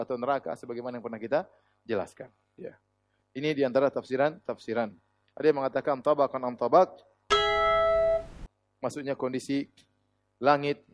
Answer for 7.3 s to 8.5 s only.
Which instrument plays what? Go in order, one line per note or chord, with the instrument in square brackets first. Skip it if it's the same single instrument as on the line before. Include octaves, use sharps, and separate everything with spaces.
[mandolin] G#4 E5